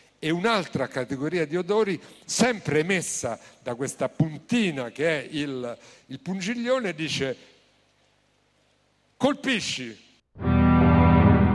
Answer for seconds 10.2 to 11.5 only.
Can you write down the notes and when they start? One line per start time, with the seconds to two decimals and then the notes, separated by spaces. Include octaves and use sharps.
10.40 E2 B2 G3
10.81 G2
11.20 G#2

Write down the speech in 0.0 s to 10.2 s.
E un'altra categoria di odori, sempre emessa da questa puntina che è il, il pungiglione, dice colpisci,